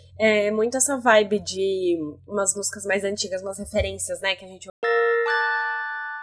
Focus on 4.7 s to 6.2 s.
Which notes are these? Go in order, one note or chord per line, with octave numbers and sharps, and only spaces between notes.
A#4 F5 E6 A6 A#6
A5 D6 F#6 G#6 A6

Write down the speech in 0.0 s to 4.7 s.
é muito essa vibe de umas músicas mais antigas, umas referências, né, que a gente